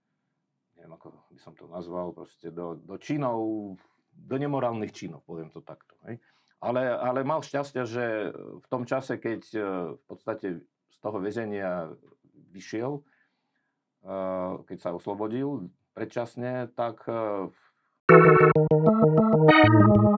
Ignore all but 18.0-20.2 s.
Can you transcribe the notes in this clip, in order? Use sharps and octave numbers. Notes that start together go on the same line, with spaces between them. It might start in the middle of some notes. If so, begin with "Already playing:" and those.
E3 F#4 A4
D#3
D#3
D#3
D#3
A3
D#3
A3
D#3
D#4 D#5 F#5
A2
G#3
A2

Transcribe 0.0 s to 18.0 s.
neviem ako by som to nazval, proste do, do činov, do nemorálnych činov, poviem to takto. Hej. Ale, ale mal šťastie, že v tom čase, keď e, v podstate z toho väzenia vyšiel, e, keď sa oslobodil predčasne, tak e, v